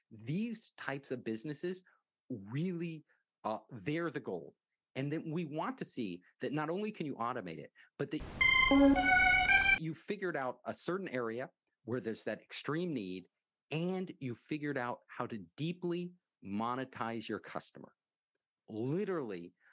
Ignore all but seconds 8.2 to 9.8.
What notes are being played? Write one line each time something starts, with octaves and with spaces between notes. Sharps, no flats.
C6
C#4
F#5
G5
G5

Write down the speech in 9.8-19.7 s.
you figured out a certain area where there's that extreme need and you figured out how to deeply monetize your customer literally